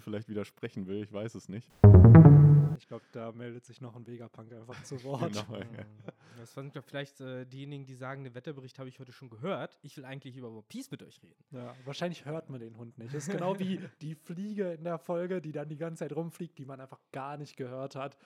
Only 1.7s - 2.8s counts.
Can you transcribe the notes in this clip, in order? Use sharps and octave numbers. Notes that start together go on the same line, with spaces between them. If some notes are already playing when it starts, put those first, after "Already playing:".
G#2
F#2
A#2
E3
D3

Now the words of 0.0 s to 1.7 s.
vielleicht widersprechen will, ich weiß es nicht.